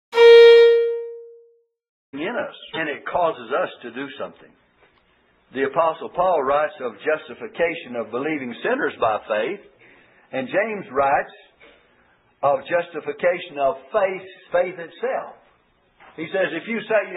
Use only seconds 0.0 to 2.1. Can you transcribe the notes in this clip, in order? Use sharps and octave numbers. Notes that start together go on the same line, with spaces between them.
A#4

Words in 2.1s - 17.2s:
in us and it causes us to do something. The Apostle Paul writes of justification of believing sinners by faith, and James writes of justification of faith, faith itself. He says, if you say you